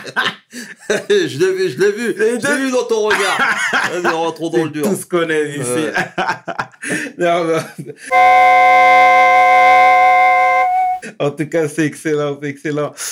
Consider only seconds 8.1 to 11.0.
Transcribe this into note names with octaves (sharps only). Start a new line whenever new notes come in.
C5 F#5